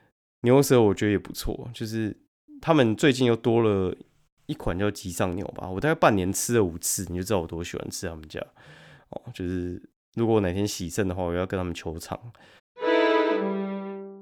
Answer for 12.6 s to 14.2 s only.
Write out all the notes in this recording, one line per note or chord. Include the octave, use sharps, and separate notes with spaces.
D#4 E4 G#4 A4 B4
G3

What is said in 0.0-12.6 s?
牛舌我觉得也不错，就是他们最近又多了一款叫吉上牛吧，我大概半年吃了五次，你就知道我多喜欢吃他们家哦。就是如果我哪天喜胜的话，我要跟他们求场。